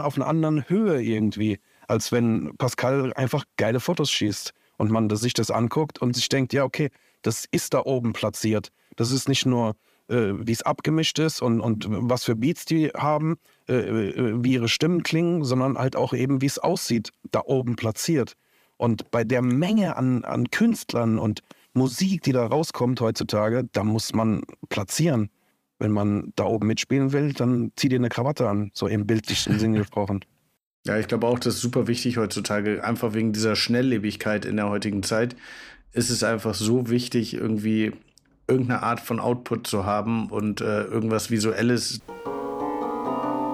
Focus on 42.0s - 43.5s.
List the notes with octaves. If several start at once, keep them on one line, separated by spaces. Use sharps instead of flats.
A#4 A#5
C#3 A#3 B4
D3 A4
A#3 B3
C3 B3 A#5
D4